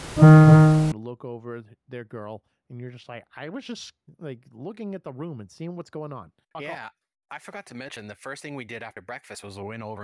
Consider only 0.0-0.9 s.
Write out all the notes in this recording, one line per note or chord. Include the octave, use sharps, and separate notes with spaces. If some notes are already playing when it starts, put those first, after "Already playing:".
D#3